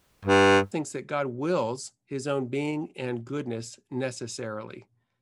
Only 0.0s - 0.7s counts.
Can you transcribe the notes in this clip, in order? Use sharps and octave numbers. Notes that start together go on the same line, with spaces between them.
G2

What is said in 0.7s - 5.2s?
thinks that God wills his own being and goodness necessarily.